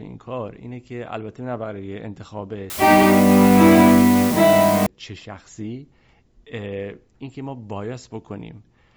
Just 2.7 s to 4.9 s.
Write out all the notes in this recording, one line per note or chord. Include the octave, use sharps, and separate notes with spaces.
G2 G3 B3 D#4 G4
E4
G2 D#3 G#3 B3 E4